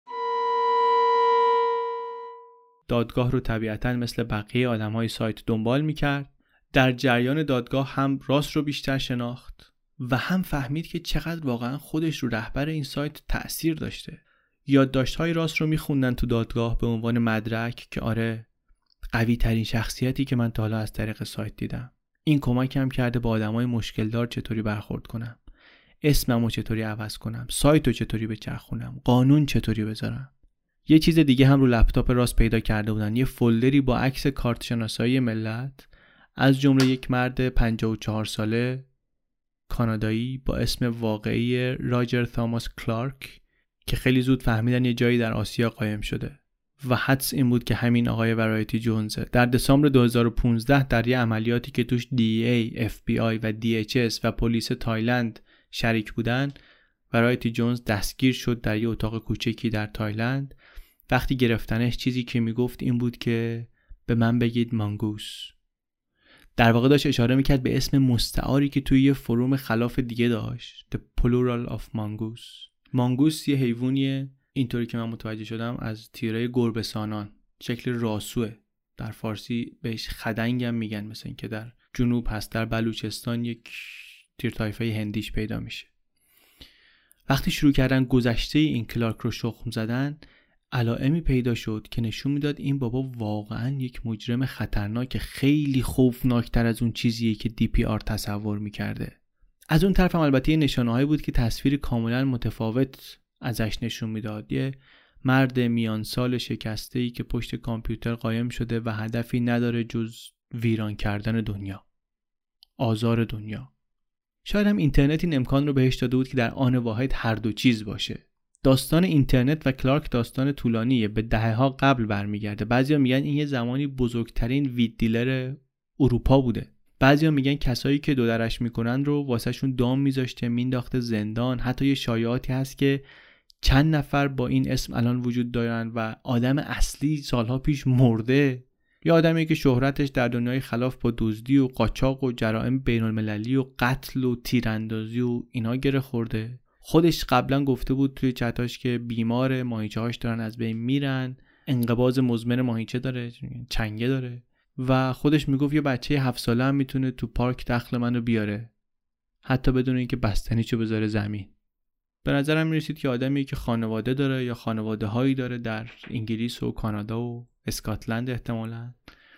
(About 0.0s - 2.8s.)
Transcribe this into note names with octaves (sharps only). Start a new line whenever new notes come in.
A#4 B5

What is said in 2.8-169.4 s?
دادگاه رو طبیعتا مثل بقیه آدم های سایت دنبال می کرد در جریان دادگاه هم راست رو بیشتر شناخت. و هم فهمید که چقدر واقعا خودش رو رهبر این سایت تأثیر داشته. یادداشت های راست رو میخوندن تو دادگاه به عنوان مدرک که آره قوی ترین شخصیتی که من تا حالا از طریق سایت دیدم. این کمکم کرده با آدمای مشکل دار چطوری برخورد کنم. اسمم رو چطوری عوض کنم. سایت رو چطوری بچرخونم قانون چطوری بذارم. یه چیز دیگه هم رو لپتاپ راست پیدا کرده بودن. یه فولدری با عکس کارت شناسایی ملت. از جمله یک مرد 54 ساله. کانادایی با اسم واقعی راجر تاماس کلارک که خیلی زود فهمیدن یه جایی در آسیا قایم شده و حدس این بود که همین آقای Variety Jones ه در دسامبر 2015 در یه عملیاتی که توش DEA, FBI و DHS و پلیس تایلند شریک بودن Variety Jones دستگیر شد در یه اتاق کوچکی در تایلند. وقتی گرفتنش چیزی که می‌گفت این بود که به من بگید Mongoose. در واقع داشت اشاره می‌کرد به اسم مستعاری که توی یه فروم خلاف دیگه داشت The Plural of Mongoose. مانگوس یه حیوانیه اینطوری که من متوجه شدم از تیره گربسانان شکل راسوه. در فارسی بهش خدنگم میگن مثل که در جنوب هست در بلوچستان یک تیر تایفه هندیش پیدا میشه. وقتی شروع کردن گذشته این کلارک رو شخم زدن علائمی پیدا شد که نشون می‌داد این بابا واقعا یک مجرم خطرناک خیلی خوفناکتر از اون چیزیه که دی پی آر تصور می‌کرده. از اون طرف هم البته نشانه بود که تصویر کاملا متفاوت ازش نشون می‌داد. یه مرد میان سال شکسته ای که پشت کامپیوتر قایم شده و هدفی نداره جز ویران کردن دنیا. آزار دنیا. شاید هم اینترنت این امکان رو بهش داده بود که در آن واحد هر دو چیز باشه. داستان اینترنت و کلارک داستان طولانیه به دهه ها قبل برمیگرده. بعضیا میگن این یه زمانی بزرگترین وید دیلر اروپا بوده. بعضیا میگن کسایی که دو درش می‌کنن رو واسهشون دام میذاشته مینداخته زندان. حتی یه شایعاتی هست که چند نفر با این اسم الان وجود دارن و آدم اصلی سالها پیش مرده. یا آدمی که شهرتش در دنیای خلاف با دزدی و قاچاق و جرائم بین المللی و قتل و تیراندازی و اینا گره خورده. خودش قبلا گفته بود توی چتاش که بیمار ماهیچه هاش دارن از بین میرن. انقباز مزمن ماهیچه داره چنگه داره. و خودش می‌گفت یه بچه هفت ساله هم می‌تونه تو پارک دخل منو بیاره. حتی بدون اینکه بستنیشو بذاره زمین. به نظرم می‌رسید که آدمی که خانواده داره یا خانواده هایی داره در انگلیس و کانادا و اسکاتلند احتمالا